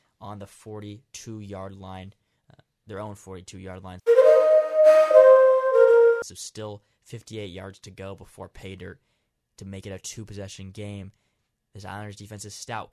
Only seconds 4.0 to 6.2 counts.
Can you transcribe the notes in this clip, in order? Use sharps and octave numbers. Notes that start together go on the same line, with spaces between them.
A#4
C5
D#5
D#5
C5
A#4
A#4